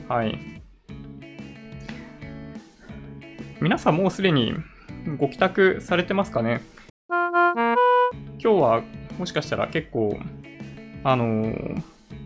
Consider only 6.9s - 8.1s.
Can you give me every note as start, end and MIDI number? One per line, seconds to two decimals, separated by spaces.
7.11 7.26 65
7.33 7.48 65
7.56 7.71 58
7.75 8.06 71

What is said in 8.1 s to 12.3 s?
今日はもしかしたら結構、あのー、